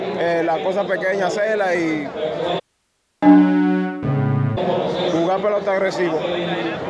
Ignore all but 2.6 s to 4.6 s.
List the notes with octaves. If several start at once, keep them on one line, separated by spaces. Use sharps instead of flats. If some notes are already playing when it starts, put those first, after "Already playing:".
F#3 D4 F#4 D#5
A2 C#3 G#3 B3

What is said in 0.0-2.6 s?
eh, la cosa pequeña hacerla y